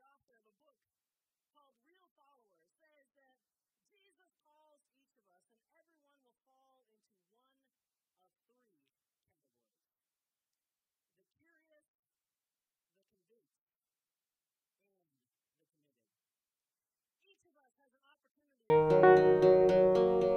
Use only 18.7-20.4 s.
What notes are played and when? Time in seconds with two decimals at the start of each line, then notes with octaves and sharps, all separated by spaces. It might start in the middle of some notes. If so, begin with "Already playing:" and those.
Already playing: D#3 A#4
18.90 F#3
19.03 F#4
19.17 D#4
19.42 F#3
19.69 F#3
19.95 A#3
20.21 F#3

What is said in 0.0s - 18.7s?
author of a book called Real Followers, says that Jesus calls each of us, and everyone will fall into one of three categories the curious, the convinced, and the committed. Each of us has an opportunity